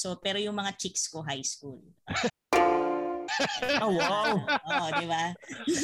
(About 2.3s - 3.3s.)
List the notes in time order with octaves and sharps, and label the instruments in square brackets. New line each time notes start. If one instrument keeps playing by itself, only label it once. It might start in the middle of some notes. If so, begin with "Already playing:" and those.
[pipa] D3 F3 [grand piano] F4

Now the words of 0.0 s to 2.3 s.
So pero yung mga chicks ko high school.